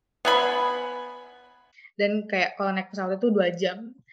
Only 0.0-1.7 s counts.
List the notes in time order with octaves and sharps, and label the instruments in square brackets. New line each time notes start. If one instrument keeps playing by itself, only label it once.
[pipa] B3 G#5 B5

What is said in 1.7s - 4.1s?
Dan kayak kalau naik pesawat itu 2 jam.